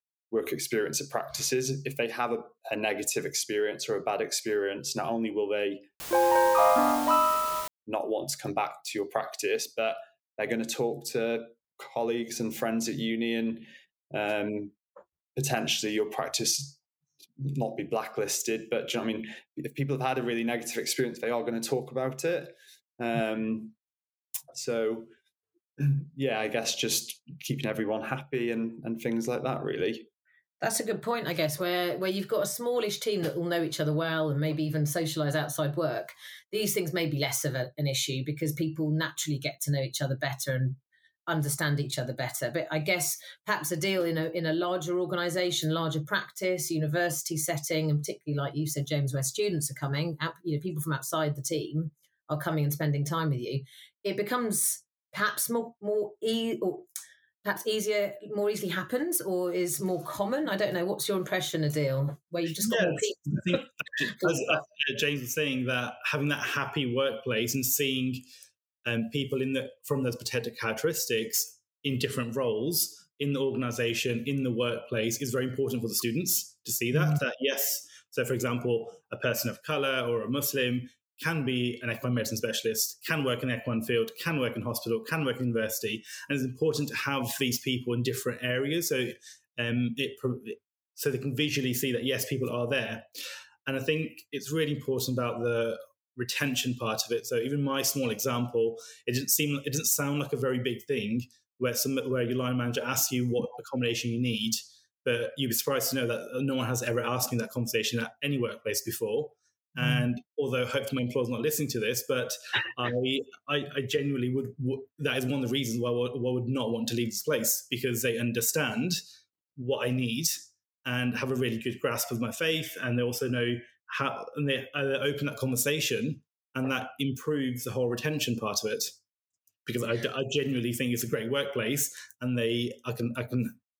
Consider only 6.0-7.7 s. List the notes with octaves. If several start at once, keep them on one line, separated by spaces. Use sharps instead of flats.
F4 C5 G#5
C5 A#5
D#5 F5 G#5 B5 D6 D#6
B3 D4
D#5 B5 D#6 E6